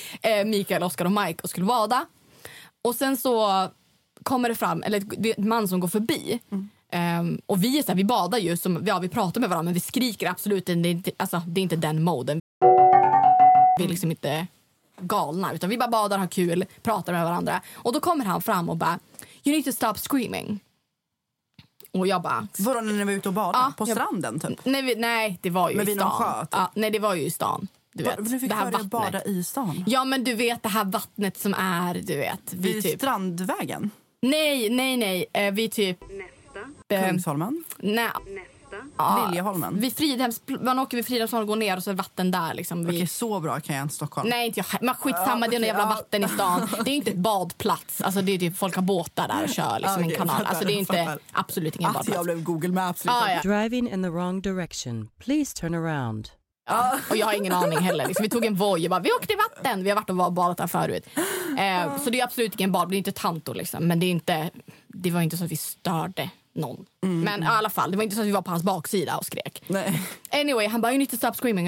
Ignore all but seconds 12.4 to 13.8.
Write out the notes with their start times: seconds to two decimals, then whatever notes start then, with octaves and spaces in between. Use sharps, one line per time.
12.62 F#4 B4 D5 F#5
12.78 F#5
12.93 G5
13.03 A5
13.13 G5
13.23 F#5
13.40 F#5
13.55 F#5